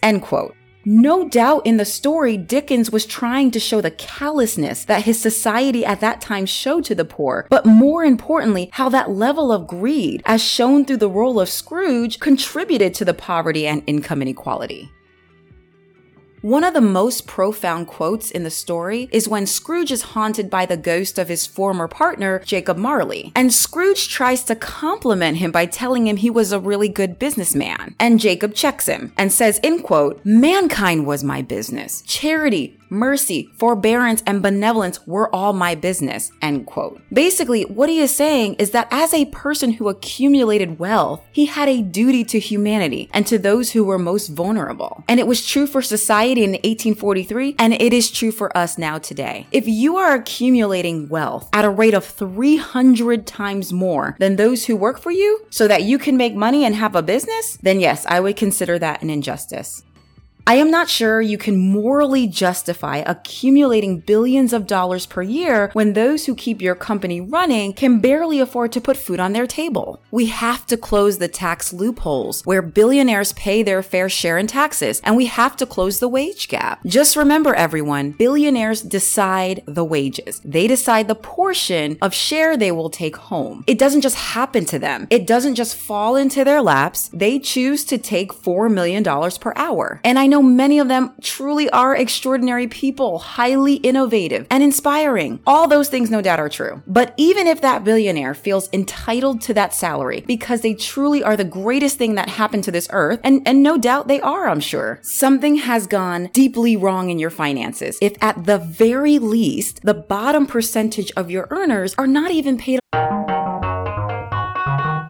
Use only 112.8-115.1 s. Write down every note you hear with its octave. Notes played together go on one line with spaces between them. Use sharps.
A#2 D#3
G#3
D#3 F#3
F#3
F#2 F#3
G#3
G#2
A#3
G#2 F#4
F#4
C#3
F#4
D#3